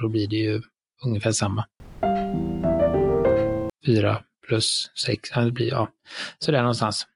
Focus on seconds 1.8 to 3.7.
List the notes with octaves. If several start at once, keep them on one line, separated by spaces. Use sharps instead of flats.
G3 F5
E2
E2 E5
D5
D3 G4
A#4
A2 C5